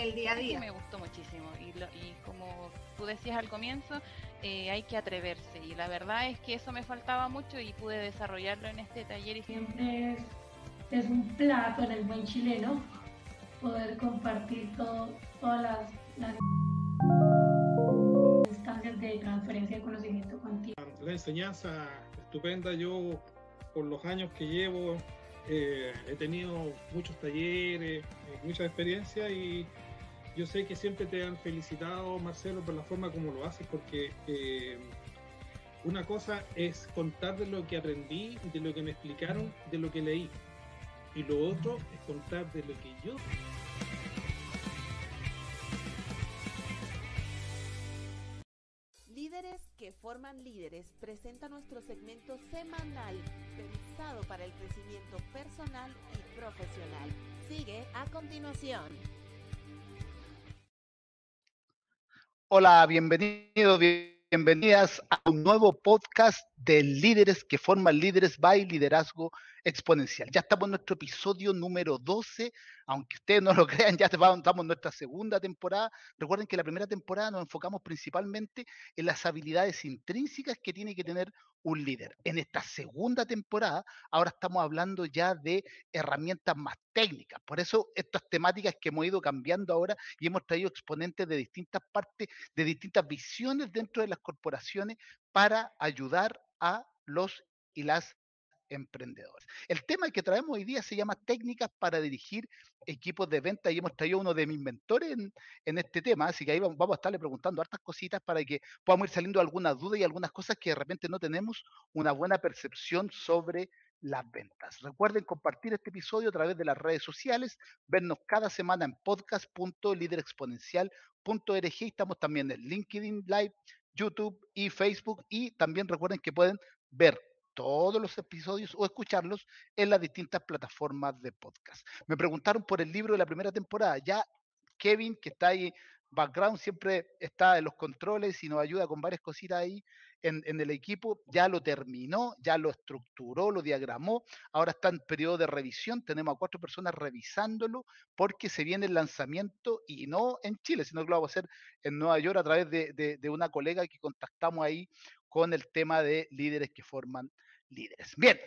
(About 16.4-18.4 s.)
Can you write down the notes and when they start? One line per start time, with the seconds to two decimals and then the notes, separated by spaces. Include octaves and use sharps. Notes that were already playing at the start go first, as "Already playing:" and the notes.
Already playing: G2 D#3 G3 C#6
17.00 C3 D#3 G3 C#4 F4 G5
17.10 F5
17.21 D#5
17.32 F5
17.78 A#4
17.88 C#3 G#3 C#4 F4 C5
18.15 C#5
18.25 C5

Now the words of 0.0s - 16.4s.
el día a día. me gustó muchísimo y, y como tú decías al comienzo, eh, hay que atreverse y la verdad es que eso me faltaba mucho y pude desarrollarlo en este taller. Y siempre es un plato en el buen chileno poder compartir todo, todas las, las,